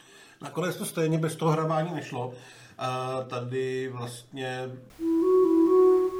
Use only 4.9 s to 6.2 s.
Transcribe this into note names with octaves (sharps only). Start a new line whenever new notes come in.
E4
F#4
E4
F#4